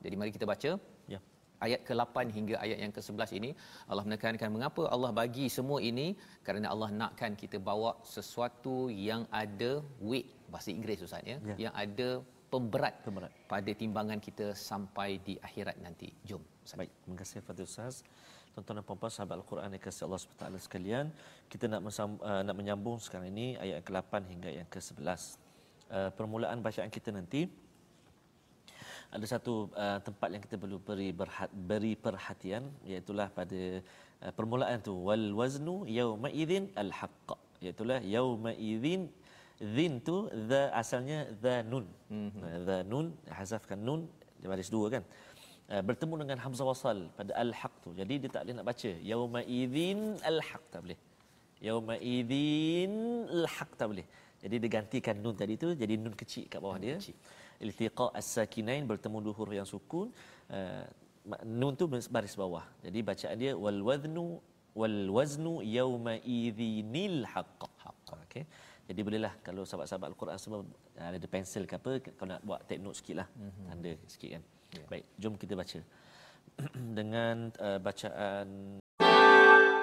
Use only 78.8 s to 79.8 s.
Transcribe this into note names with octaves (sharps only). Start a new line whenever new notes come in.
A3 B3 C#4 G4 A5 D6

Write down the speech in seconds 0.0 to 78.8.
Jadi mari kita baca. Ya. Ayat ke-8 hingga ayat yang ke-11 ini Allah menekankan mengapa Allah bagi semua ini kerana Allah nakkan kita bawa sesuatu yang ada weight bahasa Inggeris ustaz ya, Ya. yang ada pemberat, Pemberat. pada timbangan kita sampai di akhirat nanti jom ustaz Baik, terima kasih Fadil Ustaz. Tuan-tuan dan puan-puan sahabat Al-Quran yang kasih Allah SWT sekalian, kita nak mesam, uh, nak menyambung sekarang ini ayat yang ke-8 hingga yang ke-11. Uh, permulaan bacaan kita nanti ada satu uh, tempat yang kita perlu beri berhat, beri perhatian iaitu pada uh, permulaan tu wal waznu yauma idzin al haqq iaitu yauma idzin Zin tu the asalnya the nun. Mm-hmm. The nun hazafkan nun di baris dua kan. Uh, bertemu dengan hamzah wasal pada al-haq tu. Jadi dia tak boleh nak baca yauma idzin al-haq tak boleh. Yauma idzin al-haq tak boleh. Jadi dia gantikan nun tadi tu jadi nun kecil kat bawah dia. Iltiqa as-sakinain bertemu dua huruf yang sukun. Uh, nun tu baris bawah. Jadi bacaan dia wal waznu wal waznu yauma idzinil haqq. Okey. Jadi bolehlah kalau sahabat-sahabat Al-Quran semua ada pensel ke apa kalau nak buat take note sikitlah. Mm-hmm. Tanda sikit kan. Yeah. Baik, jom kita baca. Dengan uh, bacaan